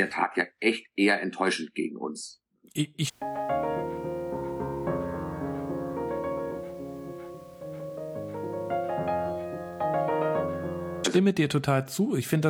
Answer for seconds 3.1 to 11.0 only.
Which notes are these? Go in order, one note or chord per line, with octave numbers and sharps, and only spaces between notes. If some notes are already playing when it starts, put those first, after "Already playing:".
C#3 D#5 G#5
D#5 G#5
D#2 C#5 F5
A#4
F3
F3
C#2
C#2
F2 C#5
D#3
C#3
F3
D#2 A#4
C#5
C#3 C#5
A#4
F3 C#5
C#3
F3
F3
D#3 C#5
C#5
D#3
A#4 D#5
G#2 C#5
A#4
F3
C#5
F3 C#5 F5
D#5 G#5
F2
D#5 G#5
F3
F3
D#3 D#5 G#5
C#5 F5
D#3 A#4 D#5
A#4 D#5
F2 C#5
F3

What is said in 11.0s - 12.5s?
stimme dir total zu. Ich finde